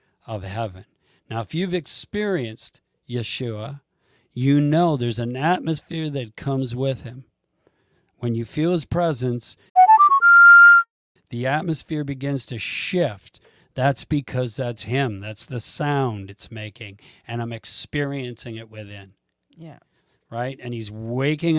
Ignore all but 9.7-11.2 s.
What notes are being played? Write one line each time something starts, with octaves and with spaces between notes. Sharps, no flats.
F#5
A5
D6
C#6
F6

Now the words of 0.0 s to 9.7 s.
of heaven. Now, if you've experienced Yeshua, you know there's an atmosphere that comes with him. When you feel his presence,